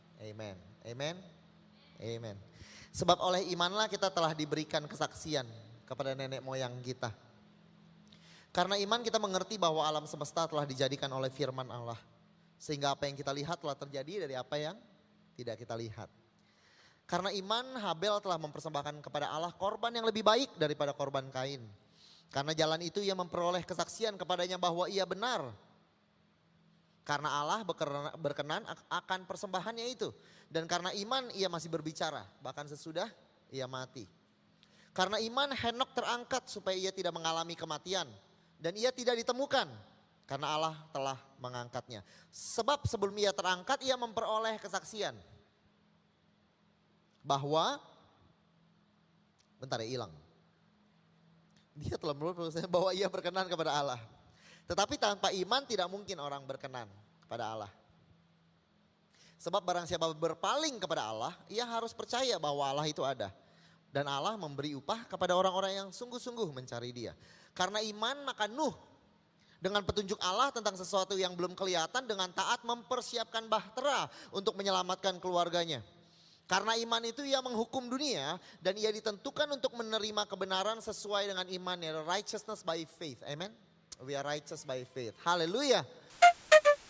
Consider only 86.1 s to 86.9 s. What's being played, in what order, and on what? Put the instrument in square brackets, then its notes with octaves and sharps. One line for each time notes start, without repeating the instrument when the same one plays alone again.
[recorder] F5
D#5
D5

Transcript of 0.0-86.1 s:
Amen. Amen. Amen. Sebab oleh imanlah kita telah diberikan kesaksian kepada nenek moyang kita. Karena iman kita mengerti bahwa alam semesta telah dijadikan oleh firman Allah. Sehingga apa yang kita lihat telah terjadi dari apa yang tidak kita lihat. Karena iman Habel telah mempersembahkan kepada Allah korban yang lebih baik daripada korban Kain. Karena jalan itu ia memperoleh kesaksian kepadanya bahwa ia benar. Karena Allah berkenan akan persembahannya itu. Dan karena iman ia masih berbicara bahkan sesudah ia mati. Karena iman Henok terangkat supaya ia tidak mengalami kematian. Dan ia tidak ditemukan karena Allah telah mengangkatnya. Sebab sebelum ia terangkat ia memperoleh kesaksian bahwa bentar ya hilang. Dia telah berproses bahwa ia berkenan kepada Allah. Tetapi tanpa iman tidak mungkin orang berkenan kepada Allah. Sebab barang siapa berpaling kepada Allah, ia harus percaya bahwa Allah itu ada. Dan Allah memberi upah kepada orang-orang yang sungguh-sungguh mencari dia. Karena iman maka Nuh dengan petunjuk Allah tentang sesuatu yang belum kelihatan dengan taat mempersiapkan bahtera untuk menyelamatkan keluarganya. Karena iman itu ia menghukum dunia dan ia ditentukan untuk menerima kebenaran sesuai dengan imannya. Righteousness by faith. Amen. We are righteous by faith. Hallelujah.